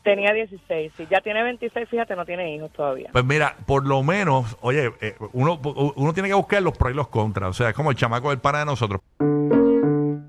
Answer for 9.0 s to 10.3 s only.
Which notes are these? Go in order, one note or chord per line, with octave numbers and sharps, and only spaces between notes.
D3
A#3 C#4
D3